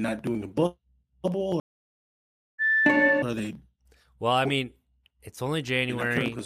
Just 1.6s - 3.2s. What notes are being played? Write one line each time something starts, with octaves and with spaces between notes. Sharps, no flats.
A6
D4 C#5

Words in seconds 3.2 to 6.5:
Are they Well, I mean, it's only January. because